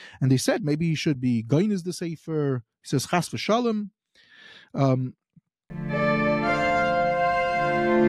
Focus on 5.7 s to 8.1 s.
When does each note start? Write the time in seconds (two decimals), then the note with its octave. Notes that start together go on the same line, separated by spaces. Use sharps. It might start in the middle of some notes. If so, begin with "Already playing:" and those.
Already playing: D3 F3 A3
5.91 A4 D5
6.44 C5 F5
6.97 C5 F5
7.50 D3 A3 F4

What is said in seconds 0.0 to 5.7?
and they said maybe he should be Gainis the Sefer. He says Chas v'Shalom. Um,